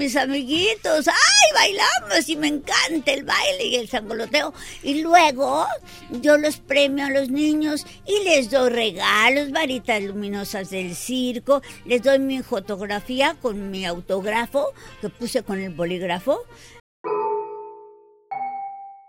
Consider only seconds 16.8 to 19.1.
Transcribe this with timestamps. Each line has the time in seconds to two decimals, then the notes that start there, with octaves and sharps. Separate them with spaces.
17.04 F4 G#4 A#4 A5
18.31 G5